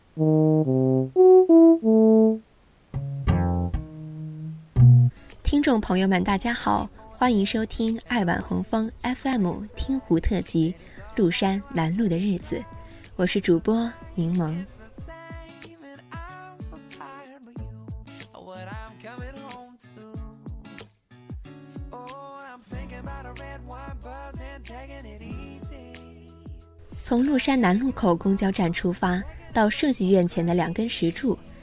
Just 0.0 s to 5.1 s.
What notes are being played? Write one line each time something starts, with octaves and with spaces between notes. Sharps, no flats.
D#3
C3
F#4
E4
A3
C#3
F2 D#3
D#3
B2 A#3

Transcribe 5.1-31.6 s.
听众朋友们，大家好，欢迎收听爱晚红枫 FM 听湖特辑《麓山南路的日子》，我是主播柠檬。从麓山南路口公交站出发，到设计院前的两根石柱，